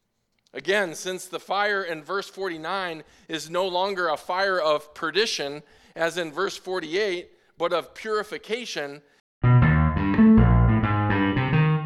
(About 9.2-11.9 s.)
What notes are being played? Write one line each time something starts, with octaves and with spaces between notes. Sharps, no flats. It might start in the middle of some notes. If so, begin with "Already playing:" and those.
B2
D#2
G2
A3
A#1
A2
G#2
G2
C3
D#3